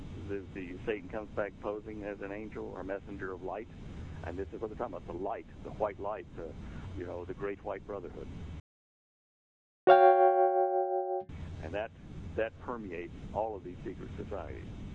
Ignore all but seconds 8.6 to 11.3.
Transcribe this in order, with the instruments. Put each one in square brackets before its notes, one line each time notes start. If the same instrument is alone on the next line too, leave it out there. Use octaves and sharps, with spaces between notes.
[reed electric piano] F#4 C#5 F5 G5